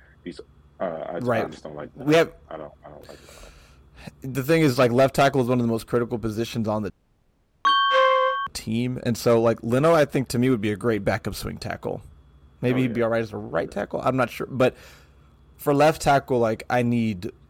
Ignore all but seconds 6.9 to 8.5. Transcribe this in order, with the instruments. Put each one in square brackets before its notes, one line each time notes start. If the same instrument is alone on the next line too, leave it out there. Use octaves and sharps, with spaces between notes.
[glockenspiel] C#6 G6 G7
[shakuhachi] C5